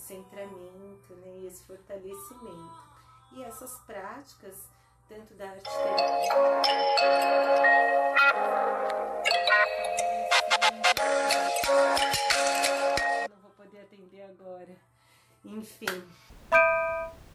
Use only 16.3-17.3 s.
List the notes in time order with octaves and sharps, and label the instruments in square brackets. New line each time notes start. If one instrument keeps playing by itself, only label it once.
[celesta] E5 B5 D#6 G6 D7 D#7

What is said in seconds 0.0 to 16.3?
centramento, né? Esse fortalecimento. E essas práticas, tanto da arte não vou poder atender agora. Enfim,